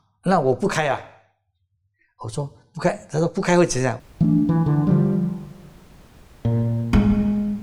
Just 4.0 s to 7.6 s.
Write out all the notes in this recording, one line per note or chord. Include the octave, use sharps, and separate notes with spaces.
E3 A3 D4
E3
D3
D3 F3 G3
A#2
G#3